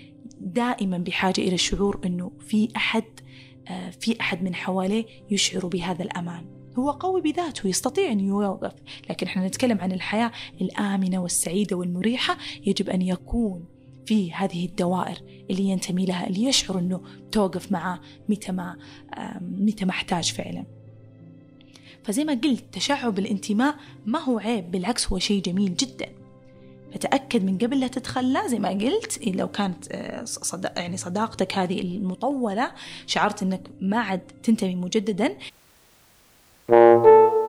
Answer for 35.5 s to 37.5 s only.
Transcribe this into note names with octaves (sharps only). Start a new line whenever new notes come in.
A#2
A4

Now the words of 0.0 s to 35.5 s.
دائما بحاجة إلى الشعور أنه في أحد آه، في أحد من حواليه يشعر بهذا الأمان. هو قوي بذاته يستطيع أن يوقف. لكن إحنا نتكلم عن الحياة الآمنة والسعيدة والمريحة يجب أن يكون في هذه الدوائر اللي ينتمي لها اللي يشعر إنه توقف معه متى ما متى ما احتاج فعلا. فزي ما قلت تشعب الانتماء ما هو عيب بالعكس هو شيء جميل جدا. فتأكد من قبل لا تتخلى زي ما قلت لو كانت آه، صد... يعني صداقتك هذه المطولة شعرت أنك ما عاد تنتمي مجددا